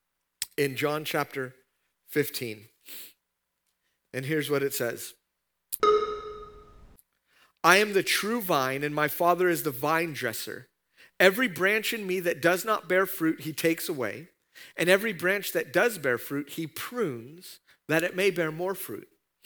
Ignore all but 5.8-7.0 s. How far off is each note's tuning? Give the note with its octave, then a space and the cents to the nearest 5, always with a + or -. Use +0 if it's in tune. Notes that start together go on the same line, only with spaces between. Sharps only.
G#4 +20 D#6 +0